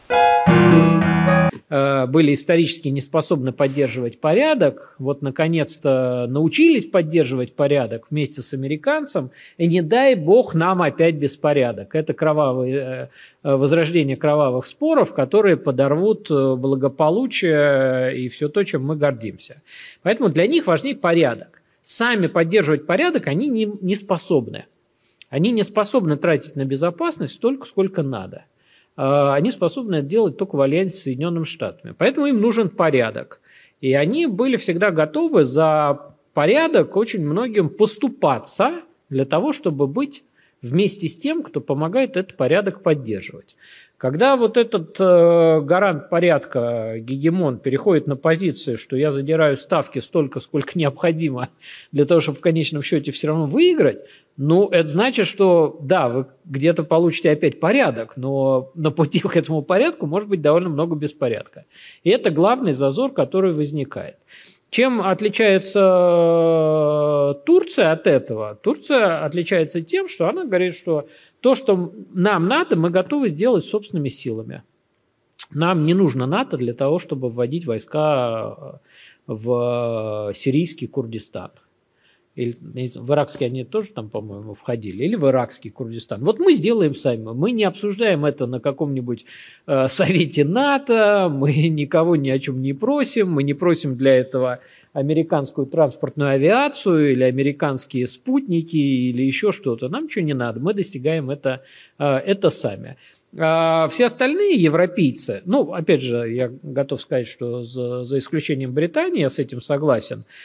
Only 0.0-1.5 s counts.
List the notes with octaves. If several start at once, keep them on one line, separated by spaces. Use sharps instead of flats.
B4 F5 G#5
E2 A#2 G3
E3
E2
C#5 D#5 G5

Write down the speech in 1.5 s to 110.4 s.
э, были исторически не способны поддерживать порядок, вот наконец-то научились поддерживать порядок вместе с американцем, и не дай бог нам опять беспорядок. Это кровавое, возрождение кровавых споров, которые подорвут благополучие и все то, чем мы гордимся. Поэтому для них важнее порядок сами поддерживать порядок они не, не способны. Они не способны тратить на безопасность столько, сколько надо. А, они способны это делать только в альянсе с Соединенными Штатами. Поэтому им нужен порядок. И они были всегда готовы за порядок очень многим поступаться для того, чтобы быть вместе с тем, кто помогает этот порядок поддерживать. Когда вот этот э, гарант порядка, гегемон, переходит на позицию, что я задираю ставки столько, сколько необходимо для того, чтобы в конечном счете все равно выиграть, ну, это значит, что да, вы где-то получите опять порядок, но на пути к этому порядку может быть довольно много беспорядка. И это главный зазор, который возникает. Чем отличается э, Турция от этого? Турция отличается тем, что она говорит, что то, что нам надо, мы готовы сделать собственными силами. Нам не нужно НАТО для того, чтобы вводить войска в сирийский Курдистан. Или, в иракский они тоже там, по-моему, входили, или в иракский Курдистан. Вот мы сделаем сами. Мы не обсуждаем это на каком-нибудь э, совете НАТО, мы никого ни о чем не просим, мы не просим для этого американскую транспортную авиацию или американские спутники или еще что-то. Нам ничего не надо, мы достигаем это, э, это сами. А все остальные европейцы, ну, опять же, я готов сказать, что за, за исключением Британии, я с этим согласен,